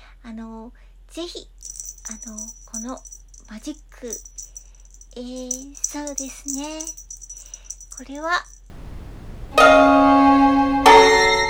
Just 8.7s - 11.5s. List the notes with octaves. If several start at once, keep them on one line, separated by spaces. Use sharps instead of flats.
C#4 C5 D#5 F5
F#3 A4 A#6 C7